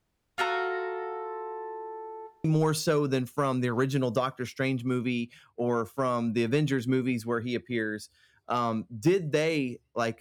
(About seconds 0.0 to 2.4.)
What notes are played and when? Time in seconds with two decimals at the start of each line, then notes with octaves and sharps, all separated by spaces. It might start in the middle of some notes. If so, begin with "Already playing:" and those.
0.38 F4 F#4 A4 A#5